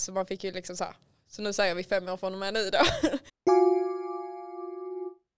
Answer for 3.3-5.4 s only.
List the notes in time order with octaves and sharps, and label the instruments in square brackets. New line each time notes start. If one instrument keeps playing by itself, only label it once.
[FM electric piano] F4 F#4 F5 G#5 D6